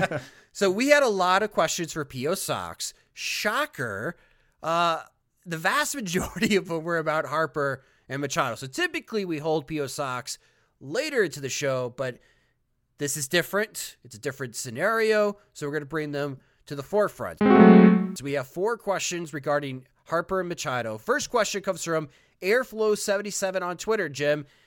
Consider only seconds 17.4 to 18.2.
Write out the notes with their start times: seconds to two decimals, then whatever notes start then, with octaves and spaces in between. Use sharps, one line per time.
17.41 G#3
17.46 C4
17.50 F#4
17.55 A3
17.60 F#3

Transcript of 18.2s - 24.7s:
So we have four questions regarding Harper and Machado. First question comes from Airflow77 on Twitter, Jim